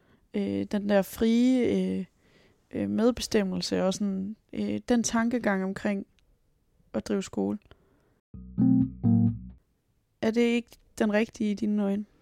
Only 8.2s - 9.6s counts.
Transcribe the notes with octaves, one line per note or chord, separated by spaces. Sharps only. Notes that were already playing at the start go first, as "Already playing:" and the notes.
B1
B2 F#3 A3 C4
B1
A2 F#3 A#3
B1